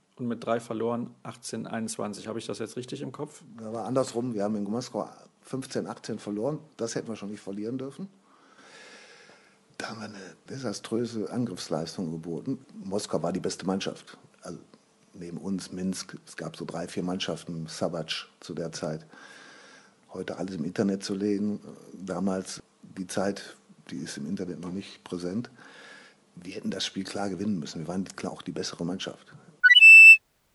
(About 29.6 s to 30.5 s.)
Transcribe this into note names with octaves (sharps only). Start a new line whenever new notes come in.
F#6
B6
F#7
E7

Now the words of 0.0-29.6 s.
und mit drei verloren 18, 21. Habe ich das jetzt richtig im Kopf? War andersrum. Wir haben in Moskau 15, 18 verloren. Das hätten wir schon nicht verlieren dürfen. Da haben wir eine desaströse Angriffsleistung geboten. Moskau war die beste Mannschaft. Also neben uns Minsk. Es gab so drei, vier Mannschaften, Sabac zu der Zeit. Heute alles im Internet zu legen. Damals die Zeit, die ist im Internet noch nicht präsent. Wir hätten das Spiel klar gewinnen müssen. Wir waren klar auch die bessere Mannschaft.